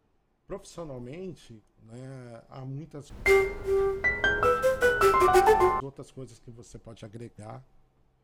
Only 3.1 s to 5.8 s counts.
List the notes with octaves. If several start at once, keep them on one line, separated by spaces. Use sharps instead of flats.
G4 C7
G4
B6
G6
B4 E6
C5
B4 F#6
G4 E6
C6
F#4 D6
F#5
F#4 G5
A4 A5
F#4 C6